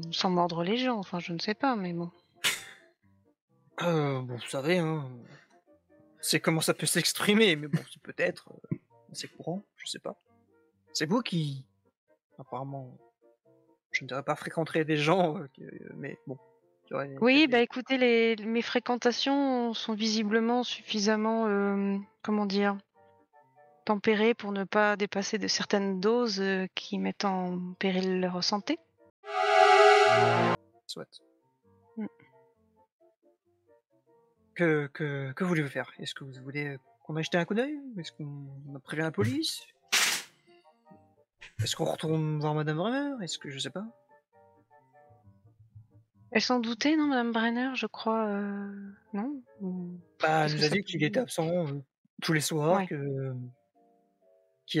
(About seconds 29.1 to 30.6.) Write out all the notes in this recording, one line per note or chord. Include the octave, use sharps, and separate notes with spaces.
G4 G#4 E5 F#5 F6
A#2 F3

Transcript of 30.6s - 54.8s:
Soit. Mm. Que, que, que voulez-vous faire? Est-ce que vous voulez qu'on aille jeter un coup d'œil? Est-ce qu'on a prévenu la police? Est-ce qu'on retourne voir Madame Bremer Est-ce que je sais pas Elle s'en doutait, non, Madame Brenner, je crois, euh, non? Ou- Bah, elle que nous a ça dit qu'il était absent euh, tous les soirs, Ouais. que qu'il